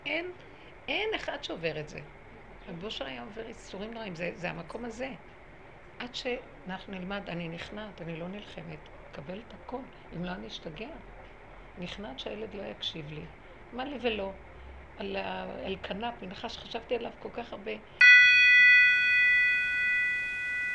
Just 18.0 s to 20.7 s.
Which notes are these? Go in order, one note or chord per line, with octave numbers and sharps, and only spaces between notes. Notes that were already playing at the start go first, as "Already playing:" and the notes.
F#6 B6 D#7